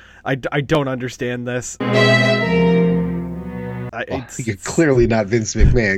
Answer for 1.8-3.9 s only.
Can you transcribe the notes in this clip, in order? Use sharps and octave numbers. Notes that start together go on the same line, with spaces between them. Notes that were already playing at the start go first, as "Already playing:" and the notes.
Already playing: B2 G#3 C4
E5
D2 C3 F3 A#4
B2 F#3 B3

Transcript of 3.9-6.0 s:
I, well, you're clearly not Vince McMahon.